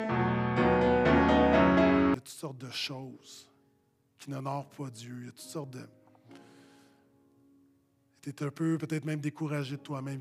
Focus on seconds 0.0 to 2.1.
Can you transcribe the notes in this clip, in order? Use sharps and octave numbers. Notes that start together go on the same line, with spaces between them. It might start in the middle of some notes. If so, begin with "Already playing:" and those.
Already playing: A3
E2 B2 F#3
D#2 D#3 F#3 B3
B3
D#2 D#3 F#3 A3 C#4
B3 D#4
F#2 C#3 F#3 C#4 E4
E4 G#4